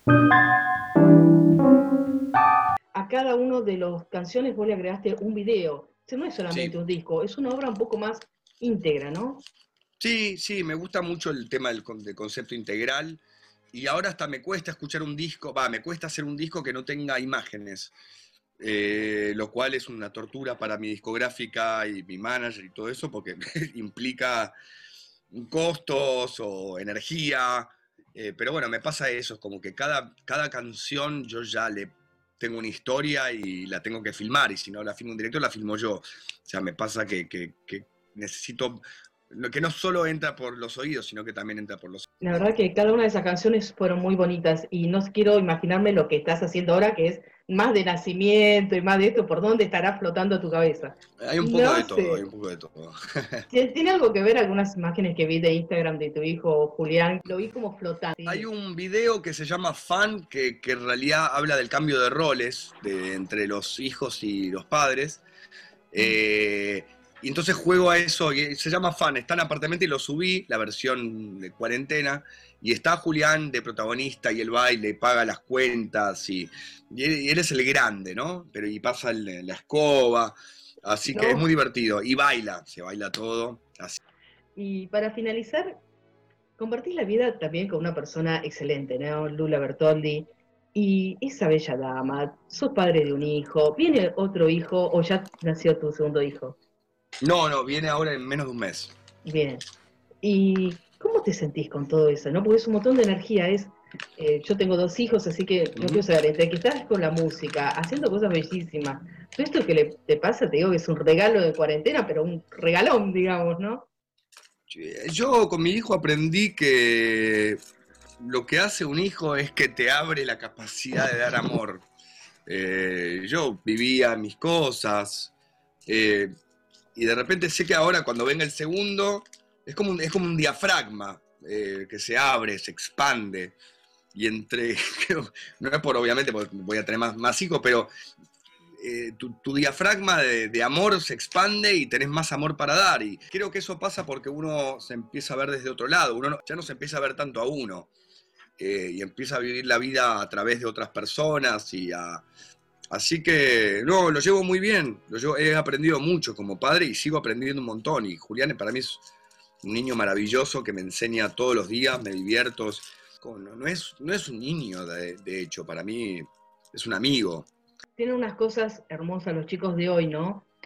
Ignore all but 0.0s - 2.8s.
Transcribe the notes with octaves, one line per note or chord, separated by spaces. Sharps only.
B2 D4 D#6 G6
F#5 C6 G#6 A6
E3 G3 D4 E4
C4 C#4
F#5 G5 A5 D6 D#6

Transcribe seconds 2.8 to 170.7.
a cada uno de las canciones vos le agregaste un video. O sea, no es solamente un disco, es una obra un poco más íntegra, ¿no? Sí, sí, me gusta mucho el tema del, del concepto integral. Y ahora hasta me cuesta escuchar un disco, va, me cuesta hacer un disco que no tenga imágenes. Eh, lo cual es una tortura para mi discográfica y mi manager y todo eso, porque implica costos o energía. Eh, pero bueno, me pasa eso, es como que cada, cada canción yo ya le tengo una historia y la tengo que filmar, y si no la filmo en directo, la filmo yo. O sea, me pasa que, que, que necesito que no solo entra por los oídos, sino que también entra por los... La verdad que cada una de esas canciones fueron muy bonitas y no quiero imaginarme lo que estás haciendo ahora, que es más de nacimiento y más de esto, por dónde estará flotando tu cabeza. Hay un poco de todo, hay un poco de todo. ¿Tiene algo que ver algunas imágenes que vi de Instagram de tu hijo Julián? Lo vi como flotando. Hay un video que se llama Fan, que, que en realidad habla del cambio de roles de, entre los hijos y los padres. Eh, y entonces juego a eso, y se llama Fan, está en apartamento y lo subí, la versión de cuarentena, y está Julián de protagonista y el baile, paga las cuentas, y, y él es el grande, ¿no? Pero y pasa el- la escoba, así que es muy divertido, y baila, se baila todo. Así. Y para finalizar, compartís la vida también con una persona excelente, ¿no? Lula Bertoldi. Y esa bella dama, sos padre de un hijo, viene otro hijo o ya nació tu segundo hijo. No, no, viene ahora en menos de un mes. Bien. ¿Y cómo te sentís con todo eso? ¿no? Porque es un montón de energía. Es, eh, yo tengo dos hijos, así que no quiero saber, entre que estás con la música, haciendo cosas bellísimas. Todo esto que le, te pasa, te digo que es un regalo de cuarentena, pero un regalón, digamos, ¿no? Yo con mi hijo aprendí que lo que hace un hijo es que te abre la capacidad de dar amor. Eh, yo vivía mis cosas eh, y de repente sé que ahora cuando venga el segundo es como un, es como un diafragma eh, que se abre, se expande y entre, no es por obviamente porque voy a tener más, más hijos, pero eh, tu, tu diafragma de, amor se expande y tenés más amor para dar. Y creo que eso pasa porque uno se empieza a ver desde otro lado, uno no- ya no se empieza a ver tanto a uno eh, y empieza a vivir la vida a través de otras personas y a... Así que, no, lo llevo muy bien, lo llevo- he aprendido mucho como padre y sigo aprendiendo un montón. Y Julián para mí es un niño maravilloso que me enseña todos los días, me divierto. No, no es, no es un niño, de, de hecho, para mí es un amigo. Tienen unas cosas hermosas los chicos de hoy, ¿no?